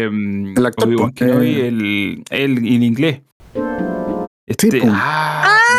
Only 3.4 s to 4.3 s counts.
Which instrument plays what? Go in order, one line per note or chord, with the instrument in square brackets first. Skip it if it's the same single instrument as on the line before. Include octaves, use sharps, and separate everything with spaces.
[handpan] A#3 B3 D4 A4 C5
F3 F#3 G#3 D4 E4
G#3 D#4 F4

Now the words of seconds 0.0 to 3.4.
Em, El actor, Kenobi, eh. el, el en inglés.